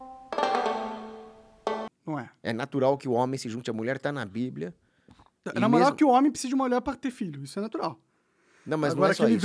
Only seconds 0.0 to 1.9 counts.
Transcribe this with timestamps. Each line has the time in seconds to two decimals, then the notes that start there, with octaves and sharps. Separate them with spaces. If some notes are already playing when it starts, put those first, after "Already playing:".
Already playing: C4
0.32 E4
0.38 D4
0.43 C4
0.55 B3
0.66 A3
1.67 A3